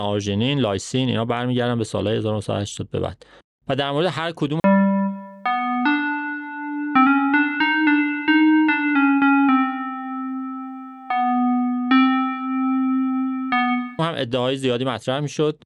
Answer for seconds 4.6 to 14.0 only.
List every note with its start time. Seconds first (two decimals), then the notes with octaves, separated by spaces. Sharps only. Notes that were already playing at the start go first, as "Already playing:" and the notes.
4.64 G3
5.46 B3
5.85 D4
6.95 C4
7.07 C#4
7.34 D4
7.60 D#4
7.87 D4
8.28 D#4
8.68 D4
8.95 C#4
9.22 C#4
9.49 C4
11.10 B3
11.91 C4
13.52 B3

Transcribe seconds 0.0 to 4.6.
آرژینین لایسین اینا برمیگردن به سالهای 1980 به بعد. و در مورد هر کدوم